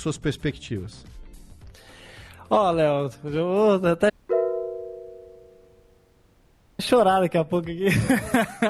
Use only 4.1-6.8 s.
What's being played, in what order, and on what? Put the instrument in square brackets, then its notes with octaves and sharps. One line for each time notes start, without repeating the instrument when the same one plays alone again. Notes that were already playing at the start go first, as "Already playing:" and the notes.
[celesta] F#4 A#4 B4 E5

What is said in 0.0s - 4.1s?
suas perspectivas? Ó, oh, Léo, eu vou até